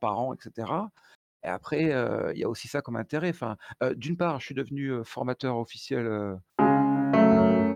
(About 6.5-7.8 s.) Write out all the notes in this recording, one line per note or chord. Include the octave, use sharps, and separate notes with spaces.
C#3 G#3
C#3
C#3
F#3 A3
F#2
F#2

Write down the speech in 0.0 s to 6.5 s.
par an, etc. Et après, il y a aussi ça comme intérêt. Enfin, d'une part, je suis devenu formateur officiel